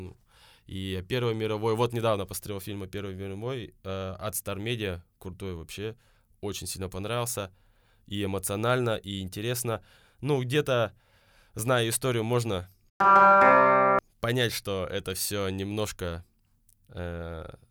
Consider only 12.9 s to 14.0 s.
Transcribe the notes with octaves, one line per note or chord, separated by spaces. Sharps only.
G3
G3
C3